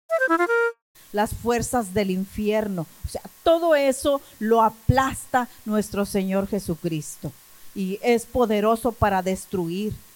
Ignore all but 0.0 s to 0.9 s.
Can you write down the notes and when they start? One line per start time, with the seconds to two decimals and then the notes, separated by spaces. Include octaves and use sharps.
0.10 E5
0.20 C5
0.29 E4
0.38 F4
0.48 A#4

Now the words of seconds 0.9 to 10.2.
las fuerzas del infierno. O sea, todo eso lo aplasta nuestro Señor Jesucristo. Y es poderoso para destruir.